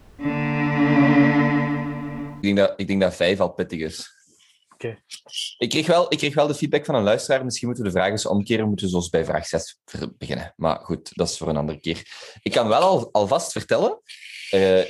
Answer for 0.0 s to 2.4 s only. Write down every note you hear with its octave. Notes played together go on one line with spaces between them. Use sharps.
D3 A#3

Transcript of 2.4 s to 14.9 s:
denk dat, ik denk dat vijf al pittig is. Oké. Ik, kreeg wel, ik kreeg wel de feedback van een luisteraar. Misschien moeten we de vragen eens omkeren. Moeten we zoals bij vraag 6 ver- beginnen. Maar goed, dat is voor een andere keer. Ik kan wel al, alvast vertellen. Eh,